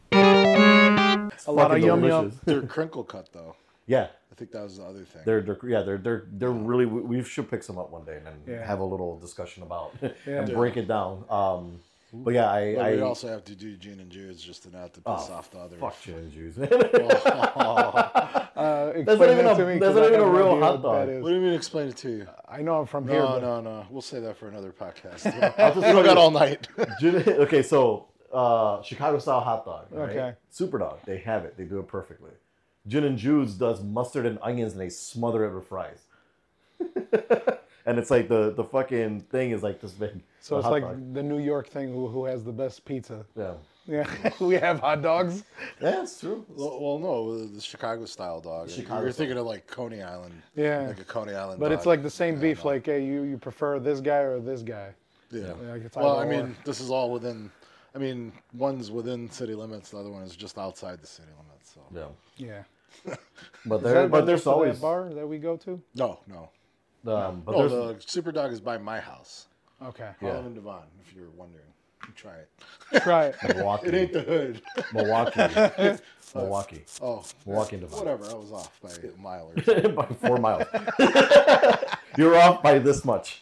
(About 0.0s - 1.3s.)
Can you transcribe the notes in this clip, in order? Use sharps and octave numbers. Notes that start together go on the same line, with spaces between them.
G3 A#4
G#4
A#4
E5
G#3 C#5
G4